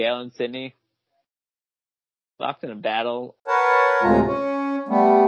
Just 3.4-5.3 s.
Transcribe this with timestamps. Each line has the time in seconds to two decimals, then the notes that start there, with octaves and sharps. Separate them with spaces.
3.48 A#4 B4 C#5 F#5 A5
4.03 D2 A2 C3 G#3 F4 A#5
4.25 C#4
4.89 G3 A3 B3